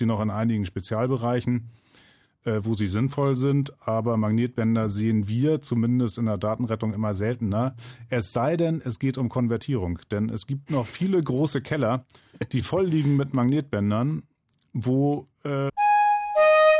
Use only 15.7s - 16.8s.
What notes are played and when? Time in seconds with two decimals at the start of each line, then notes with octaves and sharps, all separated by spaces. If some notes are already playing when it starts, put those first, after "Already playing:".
15.77 G#5
16.35 D#5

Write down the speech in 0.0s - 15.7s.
sie noch in einigen Spezialbereichen äh, wo sie sinnvoll sind, aber Magnetbänder sehen wir zumindest in der Datenrettung immer seltener. Es sei denn, es geht um Konvertierung, denn es gibt noch viele große Keller, die voll liegen mit Magnetbändern, wo äh,